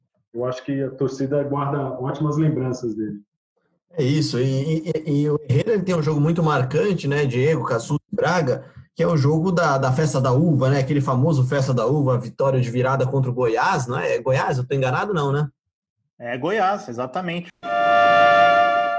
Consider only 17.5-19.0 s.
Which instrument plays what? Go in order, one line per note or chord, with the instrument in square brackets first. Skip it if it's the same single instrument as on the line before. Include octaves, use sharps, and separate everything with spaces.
[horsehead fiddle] D5 F5